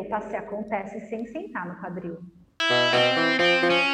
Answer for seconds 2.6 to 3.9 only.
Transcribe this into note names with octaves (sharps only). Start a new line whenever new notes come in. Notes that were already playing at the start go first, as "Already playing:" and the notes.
Already playing: E4
B2
B2 C4
E3
F3 C4
F3
C#4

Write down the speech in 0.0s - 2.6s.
O passê acontece sem sentar no quadril.